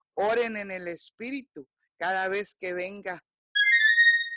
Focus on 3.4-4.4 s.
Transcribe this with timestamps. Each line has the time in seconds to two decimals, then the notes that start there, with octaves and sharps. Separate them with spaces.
3.55 G#6
3.63 C7
3.71 A#6
3.79 A6
3.87 A#6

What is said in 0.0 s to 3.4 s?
oren en el Espíritu cada vez que venga,